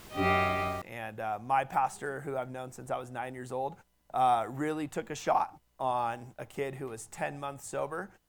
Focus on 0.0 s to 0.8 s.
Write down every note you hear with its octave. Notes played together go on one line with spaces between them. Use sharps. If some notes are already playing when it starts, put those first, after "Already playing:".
F#2 G4 D#5